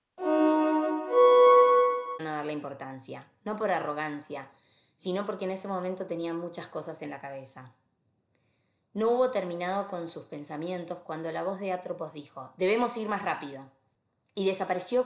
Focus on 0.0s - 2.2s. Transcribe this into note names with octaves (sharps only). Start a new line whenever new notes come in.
D#4 F#4
B4 C#6